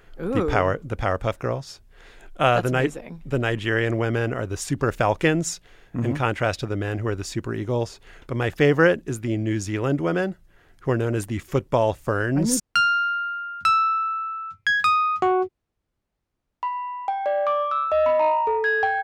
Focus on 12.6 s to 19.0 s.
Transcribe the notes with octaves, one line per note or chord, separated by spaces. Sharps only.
F6
E6
G#6
D#6
F#4
B5
G5
D5
D6
E6
D#5
B5
A#5
A4
G#6
G5